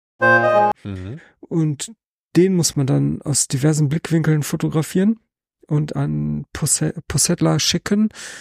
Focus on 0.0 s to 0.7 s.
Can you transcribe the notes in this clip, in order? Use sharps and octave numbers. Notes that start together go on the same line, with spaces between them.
A#2 C5
D#5
G#3